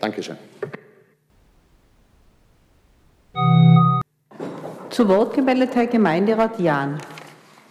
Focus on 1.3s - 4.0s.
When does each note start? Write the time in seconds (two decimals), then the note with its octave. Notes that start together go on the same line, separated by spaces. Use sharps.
3.36 C3 E3 F#5 D#6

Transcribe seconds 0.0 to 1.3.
Dankeschön.